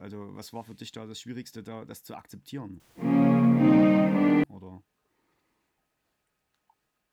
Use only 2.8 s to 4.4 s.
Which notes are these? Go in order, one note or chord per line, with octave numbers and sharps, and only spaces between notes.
C#3 F3 A#3 C#4
D#3 G3 C4 D#4
D#3 G#3 B3 D4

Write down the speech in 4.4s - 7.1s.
Oder?